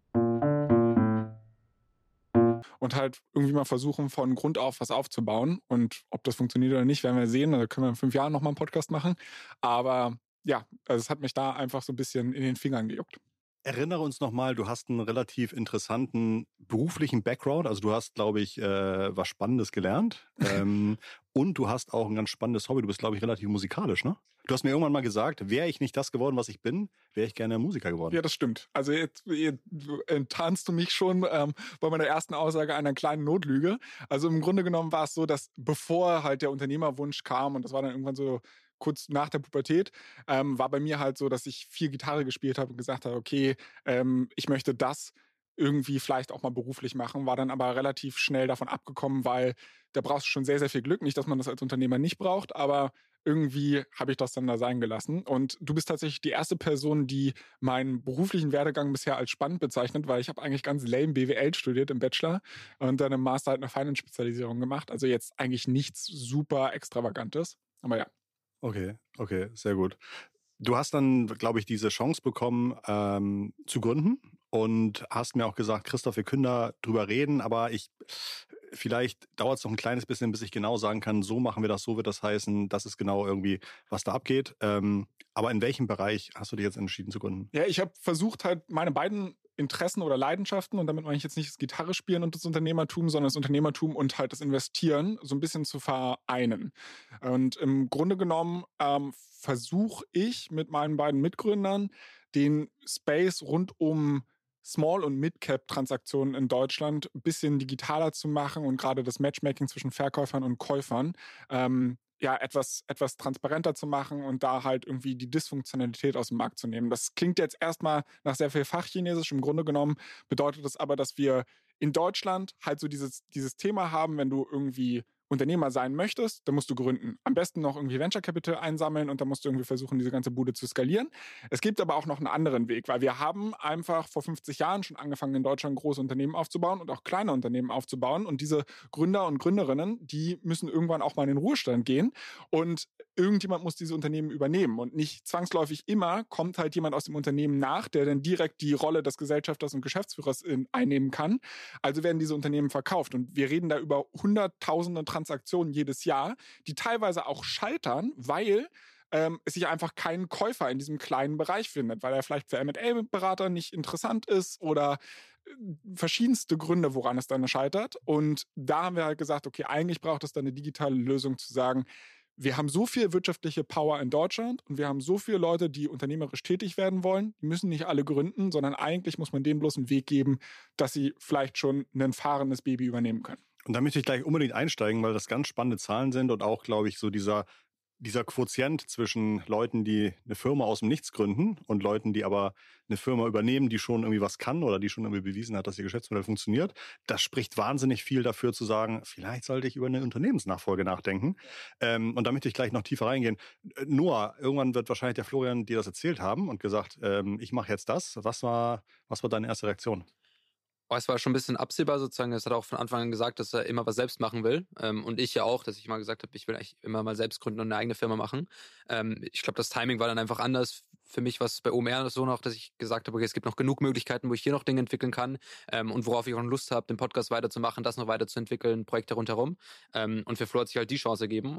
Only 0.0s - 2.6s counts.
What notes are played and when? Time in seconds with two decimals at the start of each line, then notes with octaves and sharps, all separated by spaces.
0.15 A#2
0.42 D3
0.70 A#2
0.97 A2
2.35 A#2